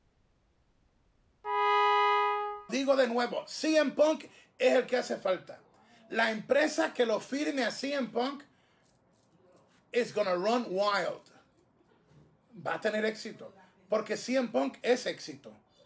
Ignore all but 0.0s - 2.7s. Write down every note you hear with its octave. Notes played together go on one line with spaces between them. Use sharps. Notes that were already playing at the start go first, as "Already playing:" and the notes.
G#4 B5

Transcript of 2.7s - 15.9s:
digo de nuevo, CM Punk es el que hace falta. La empresa que lo firme a CM Punk is gonna run wild. Va a tener éxito. Porque CM Punk es éxito.